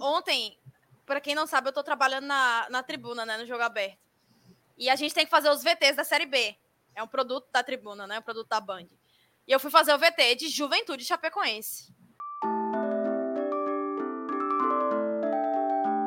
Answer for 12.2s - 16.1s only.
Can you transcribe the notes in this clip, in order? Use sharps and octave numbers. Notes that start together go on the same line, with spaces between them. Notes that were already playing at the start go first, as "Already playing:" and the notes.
Already playing: D6
A3 E4 G4 A5
A3 C4 G4 E5
D5
E5
C4 E4 G4
D4 G4 D5
D6
D4 G4
C4 E4 A4
D4 G4 D6
E6
D6
C4 E4 A4 C6
D5
D5
A3 E4 A4 D5
D4 A4 E5
G5
E5
D4 G4 G5
G5
A3 D4 G4 G5